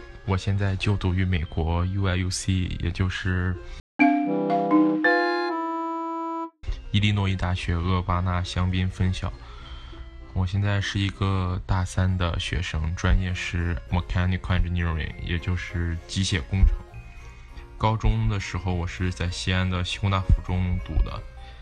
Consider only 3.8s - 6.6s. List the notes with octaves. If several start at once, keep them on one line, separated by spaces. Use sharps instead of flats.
C4 D4 F5 D7
E3 G3
F5
D#4
F4 B4 F5 G#5 A6
E4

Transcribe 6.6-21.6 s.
伊利诺伊大学厄巴纳香槟分校。我现在是一个大三的学生，专业是 Mechanical Engineering，也就是机械工程。高中的时候，我是在西安的西工大附中读的。